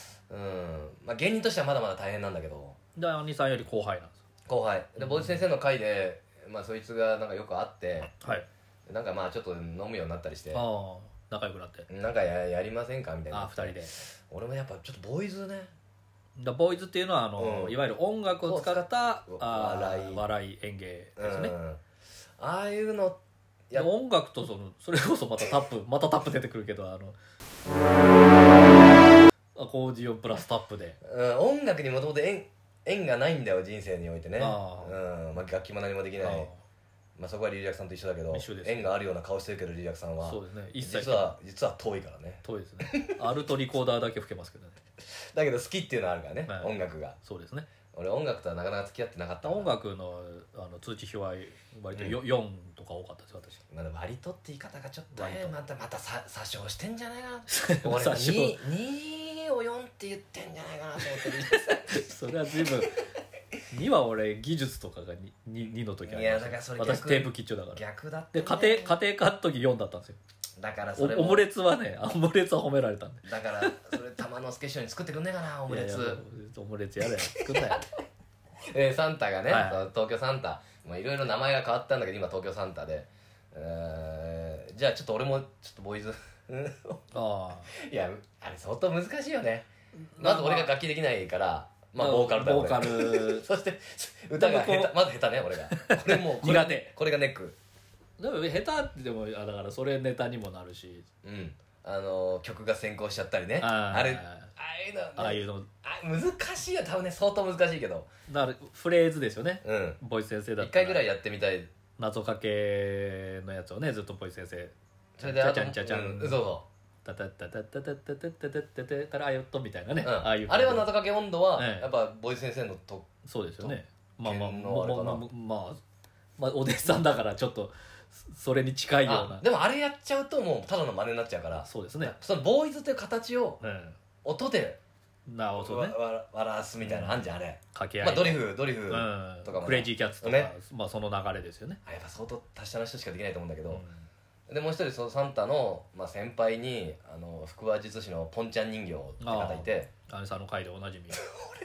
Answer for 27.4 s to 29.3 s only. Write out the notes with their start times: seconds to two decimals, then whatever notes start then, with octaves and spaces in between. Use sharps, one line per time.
27.64 F#2 D3
28.41 E4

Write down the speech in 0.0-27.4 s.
うん。まあ芸人としてはまだまだ大変なんだけどで兄さんより後輩なんです。後輩。でボーイズ先生の会でまあそいつがなんかよく会ってはい。なんかまあちょっと飲むようになったりしてああ仲良くなって。なんかややりませんかみたいな。あ二人で。俺もやっぱちょっとボーイズね。だボーイズっていうのはあの、うん。いわゆる音楽を使ったそうあー笑い。笑い演芸ですね、うん。ああいうのやで音楽とそのそれこそまたタップまたタップ出てくるけどあの